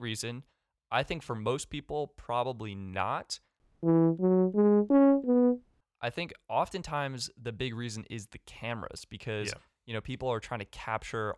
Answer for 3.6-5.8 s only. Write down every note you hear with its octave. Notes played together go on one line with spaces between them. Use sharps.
E3
F#3
G#3
C#4
B3